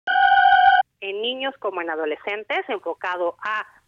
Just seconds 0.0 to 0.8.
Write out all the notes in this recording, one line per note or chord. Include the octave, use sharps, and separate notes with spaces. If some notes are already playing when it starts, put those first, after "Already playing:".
F#5 G5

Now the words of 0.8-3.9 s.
en niños como en adolescentes, enfocado a